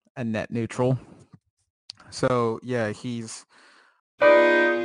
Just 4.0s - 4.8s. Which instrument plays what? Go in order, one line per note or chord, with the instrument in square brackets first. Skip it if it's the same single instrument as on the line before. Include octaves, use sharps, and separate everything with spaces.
[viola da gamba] B3 F4 G#4 [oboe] D#4 [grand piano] B4 [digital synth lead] D5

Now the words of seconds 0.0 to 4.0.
a net neutral. So yeah, he's